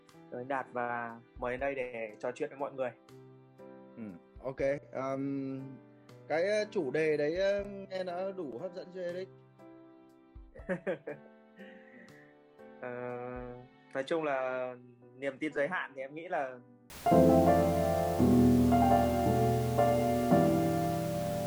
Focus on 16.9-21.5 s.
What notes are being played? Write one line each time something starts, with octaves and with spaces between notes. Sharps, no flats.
F5
F2 E3 A3 C5 E5
E5 G5
D5 F5
E2 B2 G3
F5
G5
D5 F5
B2 A3
D5 F5
G2 E3 G3 D5 F5